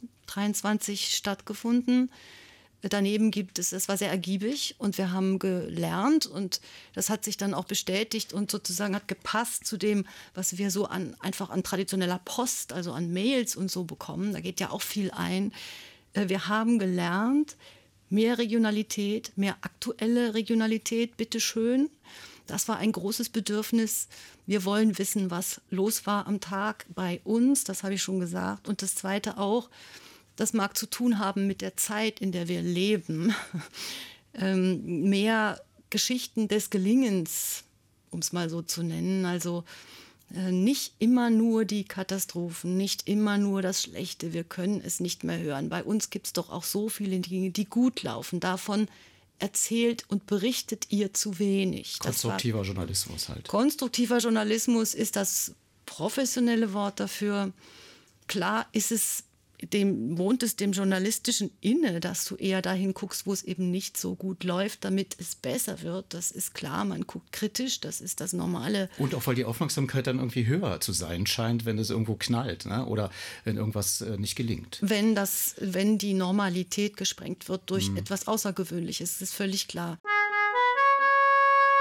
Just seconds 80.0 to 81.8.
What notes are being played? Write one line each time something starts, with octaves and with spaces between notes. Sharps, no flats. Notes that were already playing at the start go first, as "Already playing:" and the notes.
G#4
G#4
B4
C#5
C#5